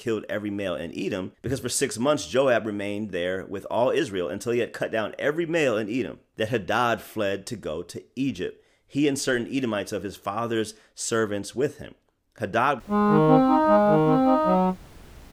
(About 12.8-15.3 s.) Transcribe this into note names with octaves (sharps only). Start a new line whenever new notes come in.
G#3
D#3
C4
D#4
G#3
D#3
C4
D#4
F#3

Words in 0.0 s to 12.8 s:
killed every male in Edom, because for six months Joab remained there with all Israel until he had cut down every male in Edom. That Hadad fled to go to Egypt, he and certain Edomites of his father's servants with him. Hadad